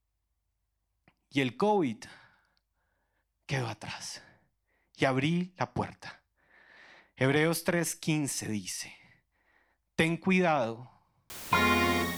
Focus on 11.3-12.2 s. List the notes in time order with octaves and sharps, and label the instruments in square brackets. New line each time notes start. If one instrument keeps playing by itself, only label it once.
[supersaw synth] F2 C#6 A#6 [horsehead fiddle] G#3 B3 [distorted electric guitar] F4 [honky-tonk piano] C6 F6